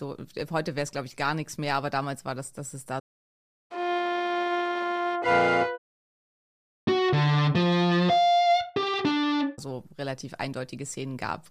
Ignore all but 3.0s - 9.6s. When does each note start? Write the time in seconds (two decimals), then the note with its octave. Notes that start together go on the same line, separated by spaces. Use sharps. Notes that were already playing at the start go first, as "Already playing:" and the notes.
3.75 F4
5.24 F2 A#2 B4 F5
6.88 F#4
7.13 D3
7.55 F3
8.10 F5
8.77 G4
9.05 D4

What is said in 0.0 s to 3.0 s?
So heute wäre es glaube ich gar nichts mehr, aber damals war das, dass es da